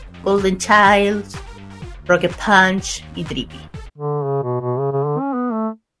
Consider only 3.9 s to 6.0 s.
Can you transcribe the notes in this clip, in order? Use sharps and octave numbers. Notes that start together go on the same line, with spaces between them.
D3
C#3
B2
B2
C#3
C#3
D3
C#4
B3
A3